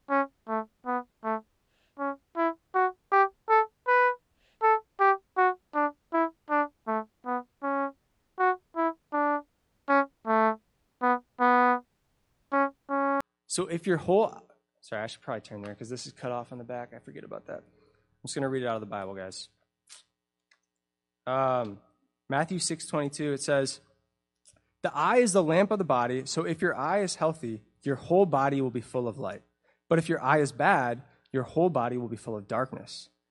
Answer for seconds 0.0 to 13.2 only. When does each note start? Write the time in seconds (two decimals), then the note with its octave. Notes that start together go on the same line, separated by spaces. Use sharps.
0.10 C#4
0.48 A3
0.86 B3
1.24 A3
1.99 C#4
2.37 E4
2.75 F#4
3.12 G4
3.49 A4
3.87 B4
4.63 A4
5.00 G4
5.37 F#4
5.75 D4
6.13 E4
6.50 D4
6.88 A3
7.26 B3
7.63 C#4
8.39 F#4
8.77 E4
9.13 D4
9.89 C#4
10.27 A3
11.02 B3
11.41 B3
12.53 C#4
12.90 C#4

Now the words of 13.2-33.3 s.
So if your whole, sorry, I should probably turn there because this is cut off on the back. I forget about that. I'm just going to read it out of the Bible, guys. Um, Matthew 6, 22, it says, The eye is the lamp of the body. So if your eye is healthy, your whole body will be full of light. But if your eye is bad, your whole body will be full of darkness.